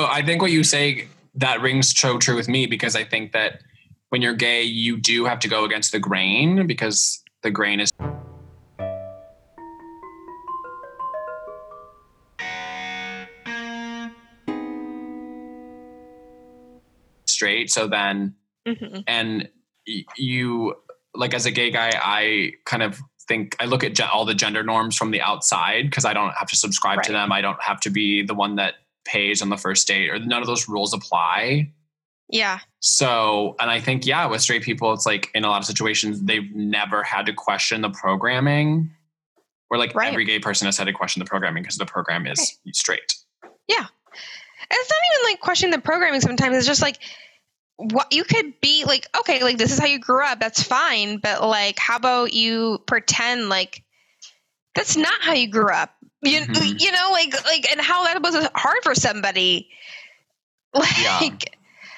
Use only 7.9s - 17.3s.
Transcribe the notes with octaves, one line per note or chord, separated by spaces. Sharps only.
F2 B2 D3
G2 D5 E5
E4
E4
F#4
F4
C6
B4
C#5
C6
D#5
B4
G#4
D6
A#4 F#5
A#3
B3 C4 D#4 G#4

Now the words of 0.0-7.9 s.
I think what you say that rings so true with me because I think that when you're gay, you do have to go against the grain because the grain is